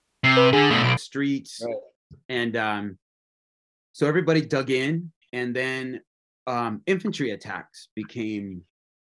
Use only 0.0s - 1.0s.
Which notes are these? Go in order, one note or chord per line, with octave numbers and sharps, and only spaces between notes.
C3 C7
B4
D3 G#4
B2 A3
B1 D7